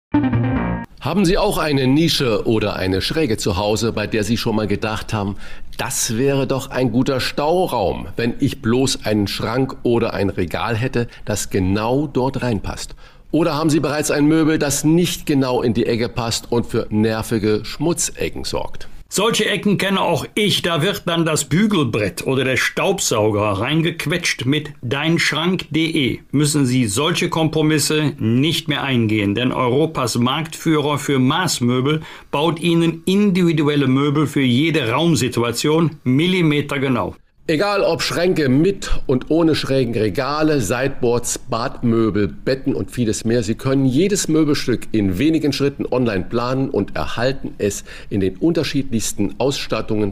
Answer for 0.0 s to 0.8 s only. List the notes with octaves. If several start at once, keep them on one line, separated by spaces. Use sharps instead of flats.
A#2 D4
C4
A#2 A#3
C4
A#1 A#3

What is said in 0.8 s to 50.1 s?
Haben Sie auch eine Nische oder eine Schräge zu Hause, bei der Sie schon mal gedacht haben, das wäre doch ein guter Stauraum, wenn ich bloß einen Schrank oder ein Regal hätte, das genau dort reinpasst? Oder haben Sie bereits ein Möbel, das nicht genau in die Ecke passt und für nervige Schmutzecken sorgt? Solche Ecken kenne auch ich. Da wird dann das Bügelbrett oder der Staubsauger reingequetscht mit deinschrank.de. Müssen Sie solche Kompromisse nicht mehr eingehen, denn Europas Marktführer für Maßmöbel baut Ihnen individuelle Möbel für jede Raumsituation millimetergenau. Egal ob Schränke mit und ohne schrägen Regale, Sideboards, Badmöbel, Betten und vieles mehr, Sie können jedes Möbelstück in wenigen Schritten online planen und erhalten es in den unterschiedlichsten Ausstattungen,